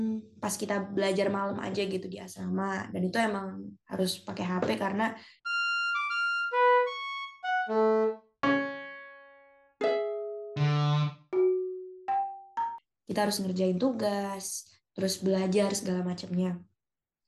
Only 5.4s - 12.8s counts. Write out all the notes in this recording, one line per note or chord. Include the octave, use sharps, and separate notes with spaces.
F6
D6
F6
B4
C#6
F#5
A3
C#4
G#4 E5
D3
F#4
G5
A#5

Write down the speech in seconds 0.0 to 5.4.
pas kita belajar malam aja gitu di asrama. Dan itu emang harus pakai HP karena